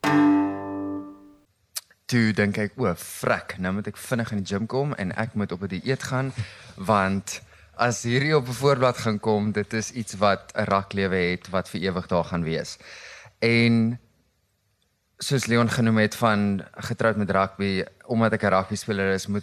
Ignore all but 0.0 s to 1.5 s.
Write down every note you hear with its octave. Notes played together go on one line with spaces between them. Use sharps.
G2 D3